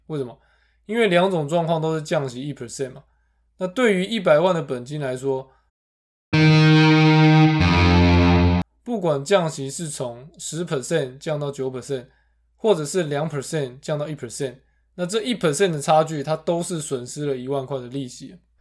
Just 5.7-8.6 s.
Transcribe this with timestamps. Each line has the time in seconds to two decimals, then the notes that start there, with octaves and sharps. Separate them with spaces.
6.34 D#3
7.60 F2